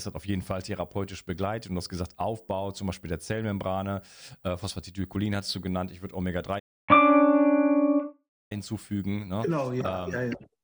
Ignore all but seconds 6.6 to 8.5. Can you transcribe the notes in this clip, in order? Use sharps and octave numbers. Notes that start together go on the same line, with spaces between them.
C#4 D4 D6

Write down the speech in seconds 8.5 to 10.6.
hinzufügen. Ne? Genau, ja, ähm, ja, ja.